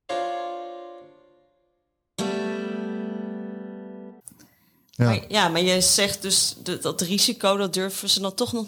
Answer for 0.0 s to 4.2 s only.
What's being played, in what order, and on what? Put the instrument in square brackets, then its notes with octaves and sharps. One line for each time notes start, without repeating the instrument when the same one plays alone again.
[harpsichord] D4 F4 A#4 C5 C#5
[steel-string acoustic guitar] G3 A3 B3 E5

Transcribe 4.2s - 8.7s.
Ja. Maar, ja, maar je zegt dus de- dat risico, dat durven ze dan toch nog